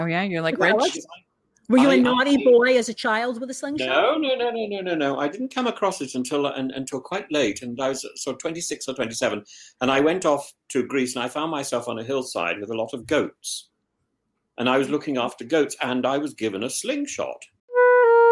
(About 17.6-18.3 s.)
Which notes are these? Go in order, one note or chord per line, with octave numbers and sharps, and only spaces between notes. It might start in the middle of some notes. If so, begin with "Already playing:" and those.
B4
A#4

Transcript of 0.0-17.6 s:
Oh yeah, you're like Well, Rich. Were you a I- naughty I- boy as a child with a slingshot? No, no, no, no, no, no, no. I didn't come across it until uh, un, until quite late, and I was uh, sort of twenty six or twenty seven, and I went off to Greece, and I found myself on a hillside with a lot of goats, and I was looking after goats, and I was given a slingshot,